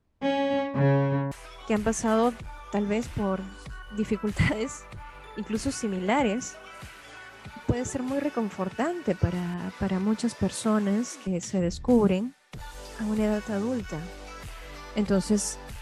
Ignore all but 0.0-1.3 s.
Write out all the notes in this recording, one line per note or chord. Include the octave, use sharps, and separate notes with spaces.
C#4
C#3